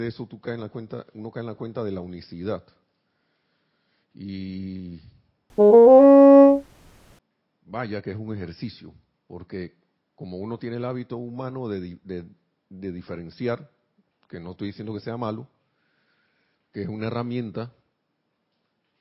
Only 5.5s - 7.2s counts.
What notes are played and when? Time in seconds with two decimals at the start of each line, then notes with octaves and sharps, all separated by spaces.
5.59 G#3
5.72 A#3
5.87 C4
5.99 C#4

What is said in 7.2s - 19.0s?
vaya que es un ejercicio, porque como uno tiene el hábito humano de, diferenciar, que no estoy diciendo que sea malo, que es una herramienta,